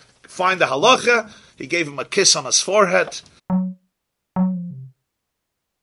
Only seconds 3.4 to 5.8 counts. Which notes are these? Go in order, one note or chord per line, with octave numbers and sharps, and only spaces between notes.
F#3
F#3
F3
C3